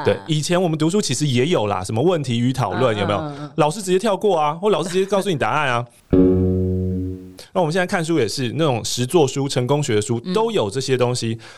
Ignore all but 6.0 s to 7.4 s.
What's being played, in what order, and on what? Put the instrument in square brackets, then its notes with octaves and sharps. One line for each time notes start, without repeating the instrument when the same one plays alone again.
[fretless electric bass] F#2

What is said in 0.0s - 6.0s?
对，以前我们读书其实也有啦，什么问题与讨论有没有？老师直接跳过啊，或老师直接告诉你答案啊。